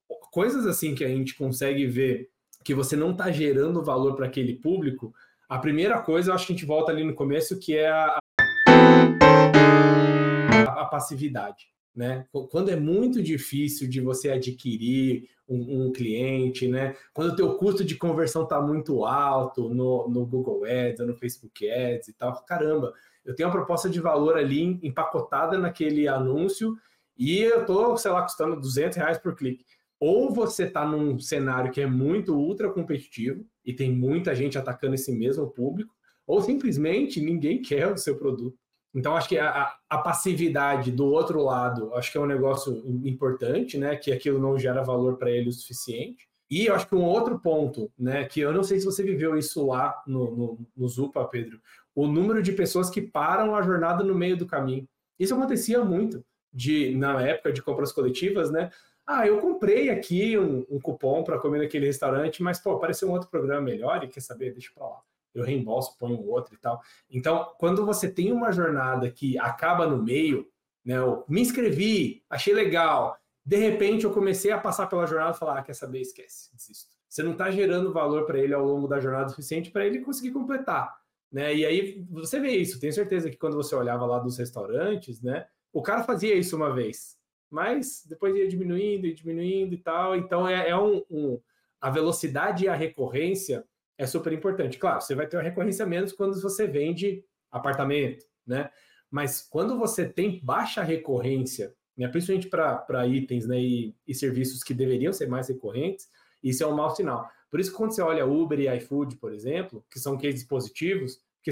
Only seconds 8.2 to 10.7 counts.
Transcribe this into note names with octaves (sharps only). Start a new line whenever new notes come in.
A6
E3 B3 C4 F#4 A4
D#3 C#4 A4 C5
D3 D#4 G#4
A#2 A3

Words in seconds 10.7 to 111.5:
a passividade. Né? Quando é muito difícil de você adquirir um, um cliente, né? Quando o teu custo de conversão está muito alto no, no Google Ads, no Facebook Ads e tal, caramba, eu tenho uma proposta de valor ali empacotada naquele anúncio e eu tô, sei lá, custando 200 reais por clique. Ou você está num cenário que é muito ultra competitivo e tem muita gente atacando esse mesmo público, ou simplesmente ninguém quer o seu produto. Então, acho que a, a, passividade do outro lado, acho que é um negócio importante, né? Que aquilo não gera valor para ele o suficiente. E eu acho que um outro ponto, né? Que eu não sei se você viveu isso lá no, no, no Zupa, Pedro, o número de pessoas que param a jornada no meio do caminho. Isso acontecia muito de na época de compras coletivas, né? Ah, eu comprei aqui um, um cupom para comer naquele restaurante, mas pô, apareceu um outro programa melhor e quer saber, deixa para lá eu reembolso, ponho outro e tal. Então, quando você tem uma jornada que acaba no meio, né? Eu me inscrevi, achei legal, de repente eu comecei a passar pela jornada e falar, ah, quer saber, esquece, desisto. Você não está gerando valor para ele ao longo da jornada suficiente para ele conseguir completar, né? E aí você vê isso. Tenho certeza que quando você olhava lá dos restaurantes, né? O cara fazia isso uma vez, mas depois ia diminuindo e diminuindo e tal. Então é, é um, um a velocidade e a recorrência é super importante. Claro, você vai ter uma recorrência menos quando você vende apartamento, né? Mas quando você tem baixa recorrência, né, principalmente para itens né, e, e, serviços que deveriam ser mais recorrentes, isso é um mau sinal. Por isso, quando você olha Uber e iFood, por exemplo, que são cases positivos, que